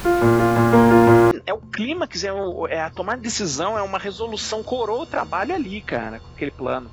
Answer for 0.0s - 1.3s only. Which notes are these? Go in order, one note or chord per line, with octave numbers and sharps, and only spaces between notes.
F4
A#2
F4
A#2
A#3
F4
A#2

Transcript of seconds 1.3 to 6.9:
é o clímax, é, o, é a tomar de decisão, é uma resolução, coroa o trabalho ali, cara, com aquele plano.